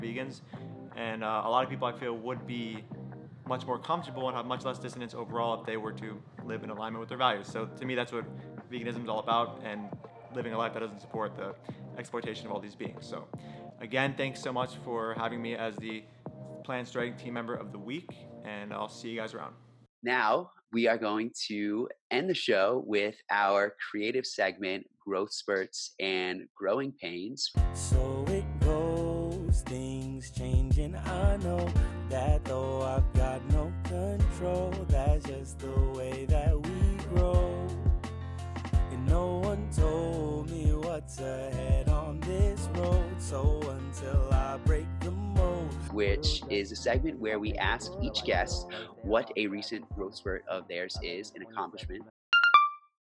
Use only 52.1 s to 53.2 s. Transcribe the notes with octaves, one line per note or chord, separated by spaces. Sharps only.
F6
F6
D6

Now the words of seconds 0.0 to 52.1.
vegans, and uh, a lot of people I feel would be much more comfortable and have much less dissonance overall if they were to live in alignment with their values. So to me, that's what veganism is all about, and living a life that doesn't support the exploitation of all these beings. So again, thanks so much for having me as the Plant Strength team member of the week, and I'll see you guys around. Now, we are going to end the show with our creative segment, Growth Spurts and Growing Pains. So it goes, things changing. I know that though I've got no control, that's just the way that we grow. And no one told me what's ahead on this road, so until I break which is a segment where we ask each guest what a recent growth spurt of theirs is, an accomplishment